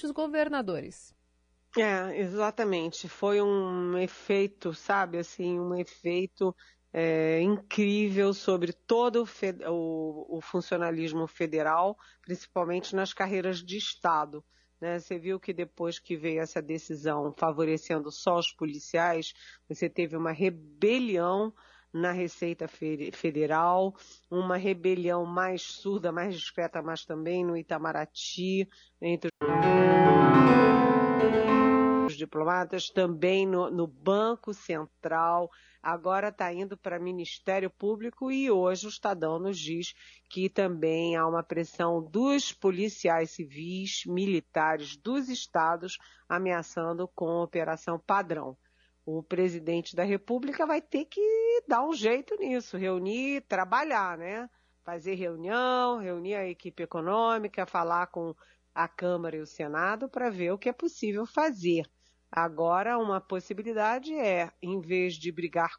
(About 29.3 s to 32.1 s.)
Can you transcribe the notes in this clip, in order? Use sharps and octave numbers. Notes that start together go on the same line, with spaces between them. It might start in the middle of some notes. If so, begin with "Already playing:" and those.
D3
E3
F#3
E3
E3
D3
C3
C4
B3
A3
B3
A3
A3
C4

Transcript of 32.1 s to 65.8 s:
os diplomatas, também no, no Banco Central, agora está indo para Ministério Público e hoje o Estadão nos diz que também há uma pressão dos policiais civis, militares dos estados, ameaçando com Operação Padrão o presidente da República vai ter que dar um jeito nisso, reunir, trabalhar, né? Fazer reunião, reunir a equipe econômica, falar com a Câmara e o Senado para ver o que é possível fazer. Agora, uma possibilidade é, em vez de brigar